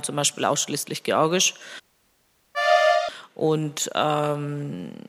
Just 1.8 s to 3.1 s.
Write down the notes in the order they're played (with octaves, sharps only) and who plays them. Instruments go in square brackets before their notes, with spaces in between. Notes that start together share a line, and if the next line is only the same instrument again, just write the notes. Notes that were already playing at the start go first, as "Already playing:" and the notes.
[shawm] D5 [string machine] D#5 F5